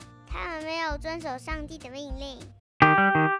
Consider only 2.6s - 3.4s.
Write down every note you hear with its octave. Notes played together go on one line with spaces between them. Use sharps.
D#3 G4
G3
D#3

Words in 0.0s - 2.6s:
他们没有遵守上帝的命令，